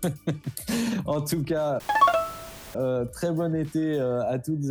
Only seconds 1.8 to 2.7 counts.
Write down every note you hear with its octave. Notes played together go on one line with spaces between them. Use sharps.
G#5
A5
C#6
F5
E5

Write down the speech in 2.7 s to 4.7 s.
euh, très bon été euh, à toutes